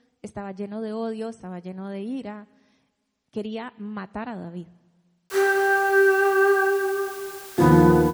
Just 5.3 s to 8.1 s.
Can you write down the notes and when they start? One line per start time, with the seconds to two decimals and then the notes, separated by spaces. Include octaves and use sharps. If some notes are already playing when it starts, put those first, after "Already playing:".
5.32 G4
7.58 D#2 F3 B3